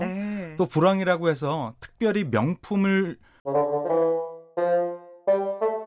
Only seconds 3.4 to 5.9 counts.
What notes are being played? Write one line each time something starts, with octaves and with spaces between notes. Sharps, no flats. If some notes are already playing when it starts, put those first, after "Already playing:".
C#3
D3
D3
F3
E3
F3
G3
A3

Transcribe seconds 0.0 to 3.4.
네. 또 불황이라고 해서 특별히 명품을